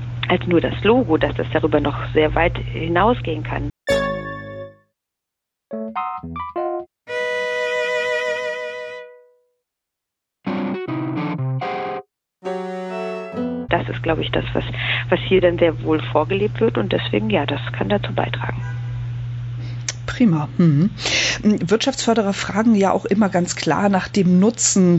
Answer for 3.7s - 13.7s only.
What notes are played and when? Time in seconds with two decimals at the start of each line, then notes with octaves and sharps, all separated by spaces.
3.87 G#1 C#5 A6
5.71 A3 C#5
5.96 F#5 A#5 C6 D#6 E6
6.23 E2
6.36 B5 D6
6.56 F4 D#5 F#5
7.09 B4 D#5
10.47 F#3 G3 C4 D4 F4 C#5
10.74 F#4
10.88 C3 D#4 E4
11.15 D3 D#3 F3 D4 D#4 A4
11.38 C3
11.61 G4 G#4 C5 D#5 F#5 G5
12.45 F#3 G4 C#5
12.90 A4 E5
13.32 F2 B3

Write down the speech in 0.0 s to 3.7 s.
als nur das Logo, dass das darüber noch sehr weit hinausgehen kann.